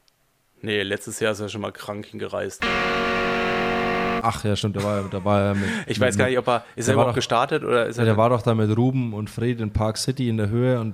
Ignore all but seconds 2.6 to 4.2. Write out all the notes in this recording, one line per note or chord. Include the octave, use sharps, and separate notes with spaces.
F#3 A#3